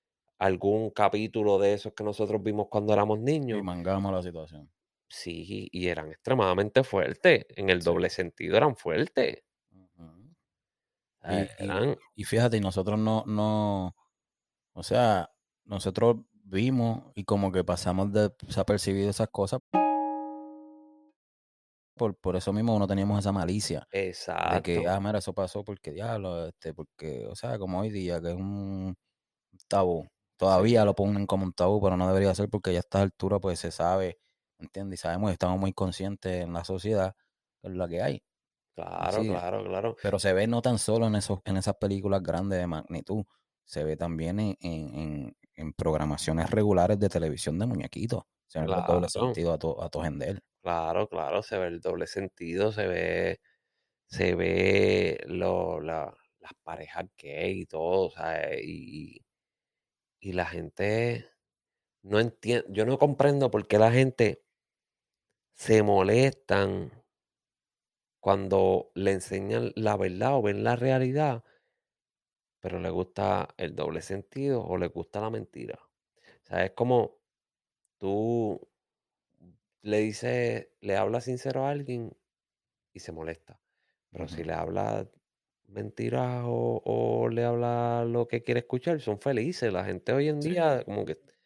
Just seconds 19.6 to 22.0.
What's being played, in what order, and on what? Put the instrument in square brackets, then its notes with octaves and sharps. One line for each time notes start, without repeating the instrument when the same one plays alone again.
[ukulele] D#4 C#5 G#5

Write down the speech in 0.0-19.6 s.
algún capítulo de esos que nosotros vimos cuando éramos Y niños. mangamos la situación. Sí, y eran extremadamente fuertes. En el Sí. doble sentido eran fuertes. Y- y- eran, Y fíjate, y nosotros no, no, o sea, nosotros vimos y como que pasamos desapercibido esas cosas,